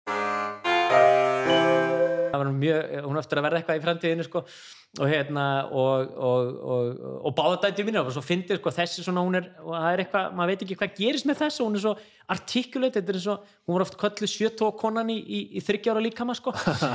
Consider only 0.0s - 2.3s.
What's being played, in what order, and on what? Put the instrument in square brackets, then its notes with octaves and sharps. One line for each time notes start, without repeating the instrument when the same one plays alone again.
[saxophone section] G#2 D4
F2 B2 F4
[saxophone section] C3 [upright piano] D#5 F5
[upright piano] E3 F#7 [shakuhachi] C5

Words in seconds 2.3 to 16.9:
mjög, hún er eftir að verða eitthvað í framtíðinu sko og hérna og, og, og, og báðadætti mínu og svo fyndið sko þessi svona hún er og það er eitthvað, maður veit ekki hvað gerist með þessu hún er svo articulate, þetta er svo hún var oft köllu sjötókonan í, í, í þryggjára líkama sko.